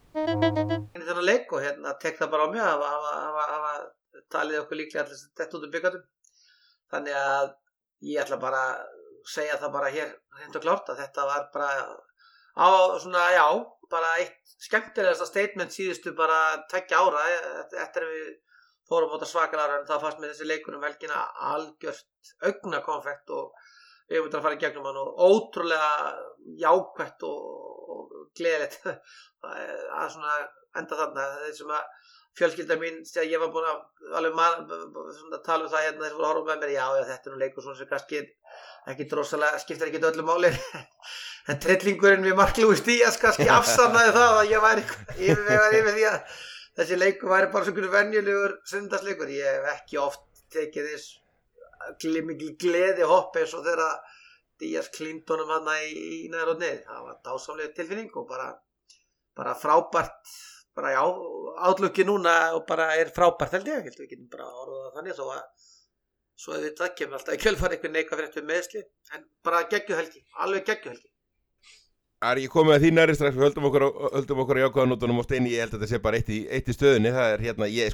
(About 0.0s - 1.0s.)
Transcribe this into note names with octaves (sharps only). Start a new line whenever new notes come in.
D#4
G#2 E4
E4
G#2 D#4
E4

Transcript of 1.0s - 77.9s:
inn í þennan leik og hérna tek það bara á mig að hafa talið okkur líklega allir þetta út um byggjatum. Þannig að ég ætla bara að segja það bara hér hreint og klárt að þetta var bara á svona, já, bara eitt skemmtilegasta statement síðustu bara tekja ára eftir að við fórum á þetta svakalara en það fannst með þessi leikunum velkina algjört augnakonfekt og við höfum þetta að fara í gegnum hann og ótrúlega jákvætt og, og gleðilegt. Að svona enda þarna þeir sem að fjölskylda mín, þegar ég var búin að alveg man, tala um það hérna þú voru að horfa með mér, já, já, þetta er nú leikur svona sem kannski ekki drosalega, skiptir ekki öllu máli en trillingurinn við Mark Lewis Díaz kannski afsannaði það að ég væri yfir, yfir því að þessi leiku væri bara svona venjulegur sundarsleikur, ég hef ekki oft tekið þess mikil gleði hopp eins og þegar Díaz klíntónum hann í, í næður og neð, það var dásamlega tilfinning og bara, bara frábært bara já, átlöki núna og bara er frábært held ég, við getum bara orðað þannig þó að svo ef við kemur alltaf í kjölfar einhvern neika fyrir eftir meðsli en bara geggjuhelgi, alveg geggjuhelgi Það er ekki komið að því næri strax við höldum okkur, höldum okkur á jákvæðanótunum og steini, ég held að þetta sé bara eitt í, eitt í stöðunni. Það er hérna, ég,